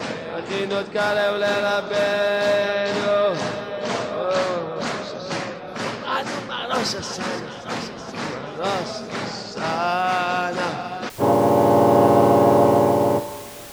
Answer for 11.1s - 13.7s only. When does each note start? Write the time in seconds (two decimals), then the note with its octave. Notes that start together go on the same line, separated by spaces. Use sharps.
11.19 G2 A#2 C#3